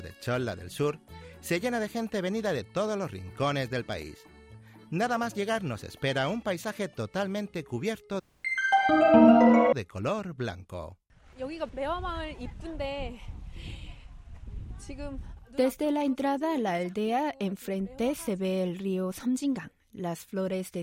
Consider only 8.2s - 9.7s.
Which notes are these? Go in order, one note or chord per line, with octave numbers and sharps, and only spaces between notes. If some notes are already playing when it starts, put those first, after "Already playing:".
C7
G6
G5
D#4
E5
A#3
F5
B4
C#5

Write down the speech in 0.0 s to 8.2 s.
de Cholla del Sur, se llena de gente venida de todos los rincones del país. Nada más llegar nos espera un paisaje totalmente cubierto